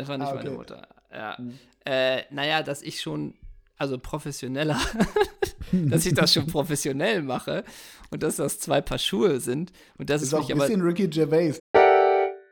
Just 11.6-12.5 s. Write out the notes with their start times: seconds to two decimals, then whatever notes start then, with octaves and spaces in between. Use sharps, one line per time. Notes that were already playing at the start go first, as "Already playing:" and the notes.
11.74 G4 A4 A#4 D5 E5 F#5